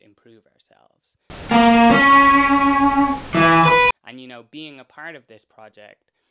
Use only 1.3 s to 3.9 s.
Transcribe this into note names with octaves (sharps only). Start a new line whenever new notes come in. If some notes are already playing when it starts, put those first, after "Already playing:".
A#3
C#4
E3
B4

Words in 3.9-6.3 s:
And you know, being a part of this project,